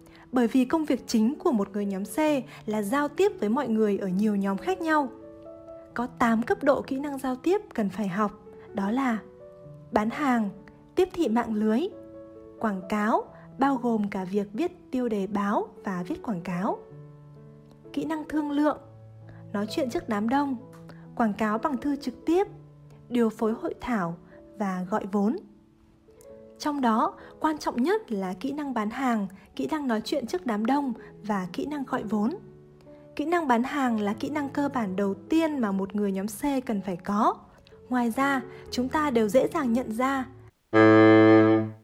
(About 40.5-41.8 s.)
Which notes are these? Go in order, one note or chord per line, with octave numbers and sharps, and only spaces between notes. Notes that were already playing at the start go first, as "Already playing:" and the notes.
A2